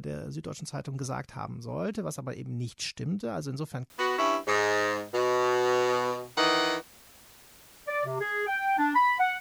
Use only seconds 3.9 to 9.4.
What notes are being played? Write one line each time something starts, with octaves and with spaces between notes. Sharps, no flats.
B3 F#4
G2 C#4 E4 E5
G#2
B2
D#3 E3 D#5 F#5
D5
C3
G#4
G5
D4
B5
F#5